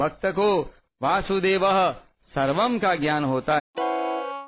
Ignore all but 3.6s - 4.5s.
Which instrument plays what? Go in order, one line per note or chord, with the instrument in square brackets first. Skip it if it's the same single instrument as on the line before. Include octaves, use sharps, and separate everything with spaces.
[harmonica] C#4 [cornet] E4 [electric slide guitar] B4 C5 [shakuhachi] F#5